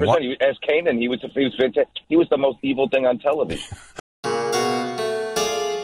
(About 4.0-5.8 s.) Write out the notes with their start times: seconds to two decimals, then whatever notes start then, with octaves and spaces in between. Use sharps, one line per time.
4.24 A#2 C#3
4.53 B2 F#4 F5
4.98 A3
5.36 F4 G#4 A4 D5 F5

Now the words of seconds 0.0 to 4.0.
What? As Kanan, he was he was fantastic. He was the most evil thing on television.